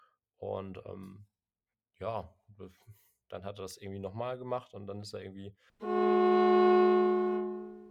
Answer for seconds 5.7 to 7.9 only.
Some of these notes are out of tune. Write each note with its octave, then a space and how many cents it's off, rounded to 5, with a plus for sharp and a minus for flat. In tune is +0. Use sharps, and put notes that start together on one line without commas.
G#3 +30 F#4 -30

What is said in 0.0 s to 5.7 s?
Und ähm, ja, dann hat er das irgendwie nochmal gemacht und dann ist er irgendwie